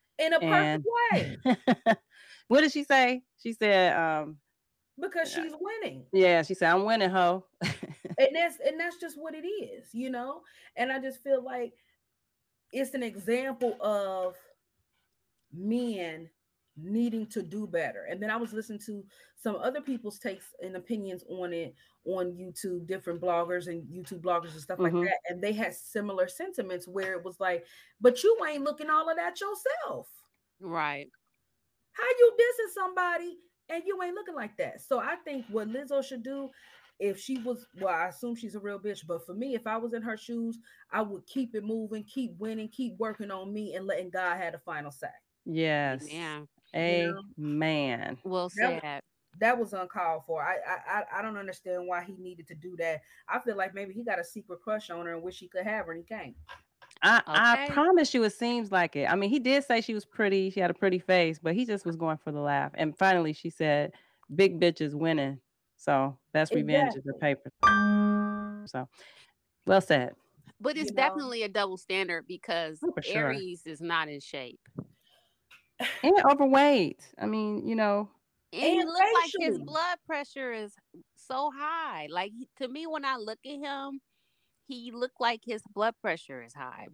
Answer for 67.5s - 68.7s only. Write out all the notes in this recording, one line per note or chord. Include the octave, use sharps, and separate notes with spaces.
G#3 D6 G6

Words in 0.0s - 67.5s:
in a perfect And- way what did she say? She said, um, because she's winning yeah, she said, I'm winning, ho. and that's and that's just what it is you know and i just feel like it's an example of men needing to do better and then i was listening to some other people's takes and opinions on it on youtube different bloggers and youtube bloggers and stuff Mhm. like that and they had similar sentiments where it was like but you ain't looking all of that yourself Right. how you dissing somebody and you ain't looking like that? So I think what Lizzo should do, if she was, well, I assume she's a real bitch, but for me, if I was in her shoes, I would keep it moving, keep winning, keep working on me, and letting God have the final say. Yes. Yeah. Amen. Well That- said. that was uncalled for. I, I I don't understand why he needed to do that. I feel like maybe he got a secret crush on her and wish he could have her and he can't. I, okay. I promise you, it seems like it. I mean, he did say she was pretty. She had a pretty face, but he just was going for the laugh. And finally, she said, "Big bitches winning." So best exactly. revenge is the paper.